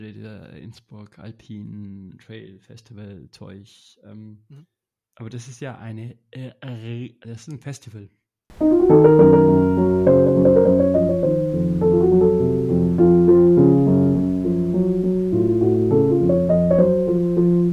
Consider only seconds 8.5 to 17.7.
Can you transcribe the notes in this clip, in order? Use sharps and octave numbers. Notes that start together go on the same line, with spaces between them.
D#4
F4
F#4
D#3 A4
A#4
F#2 A#4
A#4
F#2
F#3
C#3 C5
C5
F#2
C5
A#4
F#2 C5
C#5
F3 D#5
C#5
D#3 C5
F2
F2 A4
F4
F#4
F#3
A4
C3
F2
F2 F4
F3
C#3
F#2
F#2
F3
F#3
F#3
A2 F4
F4
A2 F#4
F#4
C#3 A4
F4
F2
C#5
F2 D#5
C#5
F#3 C5
F3
F3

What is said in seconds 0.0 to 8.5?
der, der Innsbruck Alpine Trail Festival Zeug. Ähm, mhm. Aber das ist ja eine, äh, das ist ein Festival.